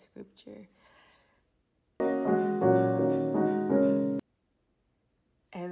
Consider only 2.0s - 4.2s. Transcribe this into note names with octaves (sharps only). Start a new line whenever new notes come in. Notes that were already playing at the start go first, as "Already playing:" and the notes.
Already playing: A#3 C#4 F#4 D#5
G#3 F#4 D#5
A#2 F#3 C#4 F#4
D#3 A#3 C#4 F#4
G#3 D#4 F#4
C#3 G#3 C#4 A#4 C#5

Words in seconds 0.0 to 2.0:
scripture.